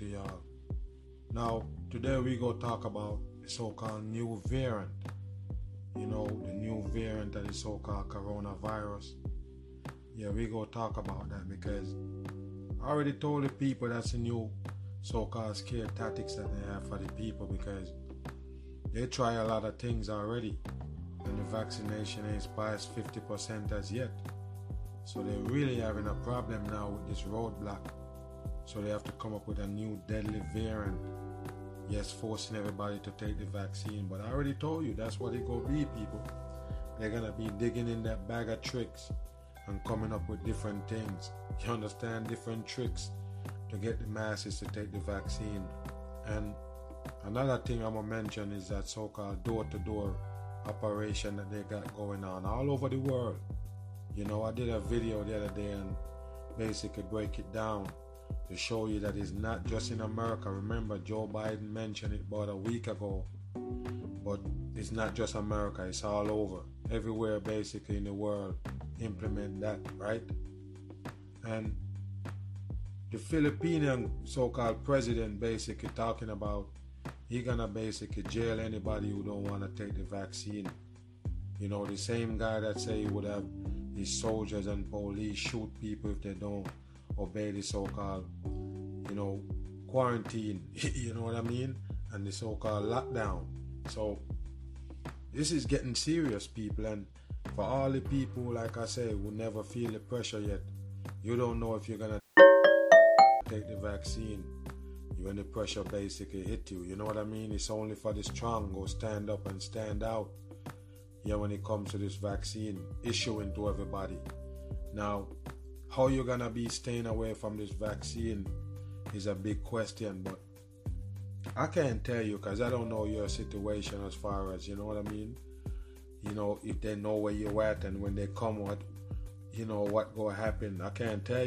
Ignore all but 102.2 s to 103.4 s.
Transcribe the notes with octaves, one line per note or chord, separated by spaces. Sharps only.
E4 G4 C#5
D5
E5
G5